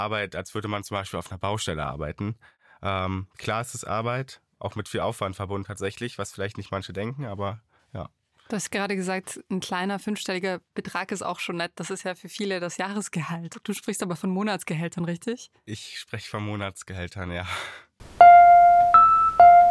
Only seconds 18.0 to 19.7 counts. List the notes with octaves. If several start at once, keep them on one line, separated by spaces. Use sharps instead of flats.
F5
E6
F5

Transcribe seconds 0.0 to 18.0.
Arbeit, als würde man zum Beispiel auf einer Baustelle arbeiten. Ähm, klar ist es Arbeit, auch mit viel Aufwand verbunden tatsächlich, was vielleicht nicht manche denken, aber ja. Du hast gerade gesagt, ein kleiner fünfstelliger Betrag ist auch schon nett. Das ist ja für viele das Jahresgehalt. Du sprichst aber von Monatsgehältern, richtig? Ich spreche von Monatsgehältern, ja.